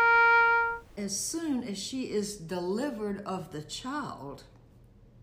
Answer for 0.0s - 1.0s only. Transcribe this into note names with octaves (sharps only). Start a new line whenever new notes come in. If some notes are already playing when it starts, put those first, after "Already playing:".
Already playing: A#4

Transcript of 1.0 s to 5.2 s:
as soon as she is delivered of the child,